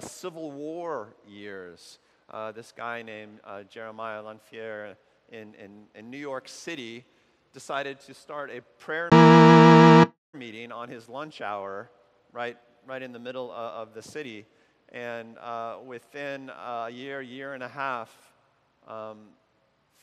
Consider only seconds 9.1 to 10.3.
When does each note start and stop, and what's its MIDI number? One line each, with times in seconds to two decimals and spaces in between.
9.12 10.03 52
9.12 10.03 58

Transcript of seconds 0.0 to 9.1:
Civil War years. Uh, this guy named uh, Jeremiah Lanphier in, in, in New York City decided to start a prayer